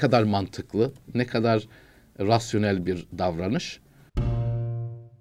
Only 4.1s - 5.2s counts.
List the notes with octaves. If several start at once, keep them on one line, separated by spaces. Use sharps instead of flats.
A#2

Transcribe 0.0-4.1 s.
kadar mantıklı, ne kadar rasyonel bir davranış